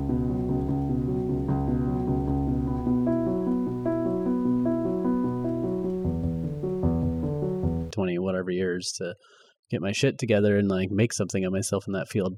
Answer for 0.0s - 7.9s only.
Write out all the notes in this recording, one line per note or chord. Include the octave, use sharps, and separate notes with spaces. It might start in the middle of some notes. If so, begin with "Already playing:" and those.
Already playing: C#2
B2
F#3
C#2
C#2
B2
F#3
C#2
C#2
B2
F#3
C#2
C#2
B2
B3
B2
E4
F#3
B3
B2
E4
F#3
B3
B2
E4
F#3
B3
B2
E4
F#3
F#3
E2
E2
D3
F#3
E2
E2
D3
F#3
E2